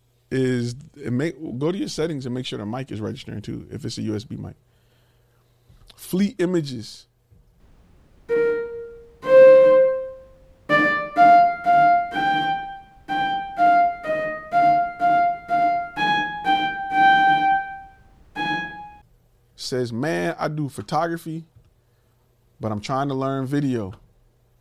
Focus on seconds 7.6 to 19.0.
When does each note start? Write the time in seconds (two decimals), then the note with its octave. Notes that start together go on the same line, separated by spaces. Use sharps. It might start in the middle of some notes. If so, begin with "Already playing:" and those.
8.30 A#4
9.25 C5
10.70 D5
11.17 F5
11.65 F5
12.13 G5
13.09 G5
13.57 F5
14.04 D#5
14.53 F5
15.01 F5
15.49 F5
15.97 G#5
16.45 G5
16.93 G5
18.36 G#5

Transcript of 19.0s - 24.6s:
says, "Man, I do photography, but I'm trying to learn video.